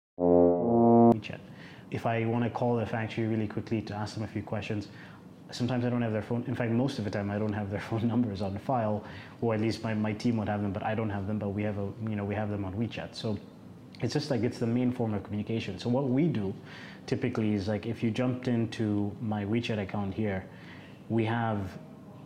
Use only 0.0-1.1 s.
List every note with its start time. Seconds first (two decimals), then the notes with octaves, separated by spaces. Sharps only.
0.19 F2
0.60 A#2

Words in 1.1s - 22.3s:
WeChat. If I want to call the factory really quickly to ask them a few questions, sometimes I don't have their phone. In fact, most of the time I don't have their phone numbers on file, or at least my, my team would have them, but I don't have them. But we have a you know we have them on WeChat. So it's just like it's the main form of communication. So what we do typically is like if you jumped into my WeChat account here, we have